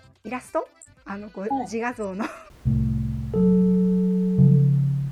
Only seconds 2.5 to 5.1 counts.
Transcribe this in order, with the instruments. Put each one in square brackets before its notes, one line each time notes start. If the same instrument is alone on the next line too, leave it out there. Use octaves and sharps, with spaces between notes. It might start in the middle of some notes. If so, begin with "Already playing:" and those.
[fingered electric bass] C2 A2
[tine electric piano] F#3 A4
[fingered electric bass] C#3 F3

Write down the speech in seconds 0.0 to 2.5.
イラスト？あのこう、はい。自画像の あ